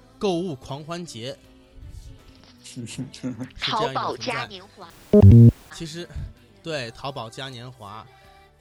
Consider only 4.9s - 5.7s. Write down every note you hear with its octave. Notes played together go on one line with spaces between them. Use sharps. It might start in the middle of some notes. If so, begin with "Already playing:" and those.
G#3
G2
A#2